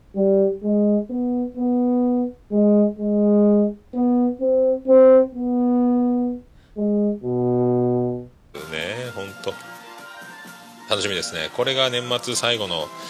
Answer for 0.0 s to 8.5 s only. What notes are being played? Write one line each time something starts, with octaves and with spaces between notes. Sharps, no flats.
G3
G#3
B3
B3
G#3
G#3
B3
C4
C4
B3
G#3
B2